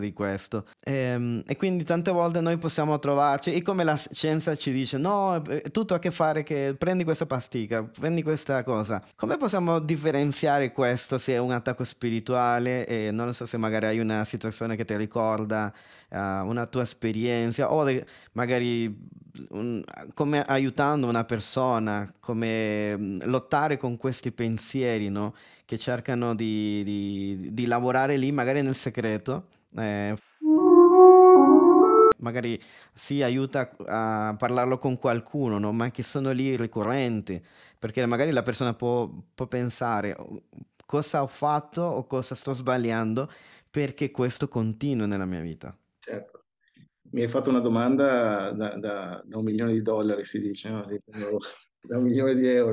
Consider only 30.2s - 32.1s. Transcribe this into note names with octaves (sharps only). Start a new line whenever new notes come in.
D#4
F#4
F4
F#4
C#4
D#4
F4
F#4
A4